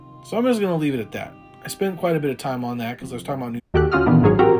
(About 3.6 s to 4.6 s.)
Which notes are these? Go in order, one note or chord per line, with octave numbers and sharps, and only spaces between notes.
D#2 F#4 G4 A4 F#6
D2 C#4 F4 F#4 D#6 F6
A#2 D#3 E3 B3 D4
G#1 G#2 F#3 G#4 C#5
C4 F#4 G4 A#4 G5 A#5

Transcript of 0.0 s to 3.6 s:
So I'm just going to leave it at that. I spent quite a bit of time on that because I was talking about New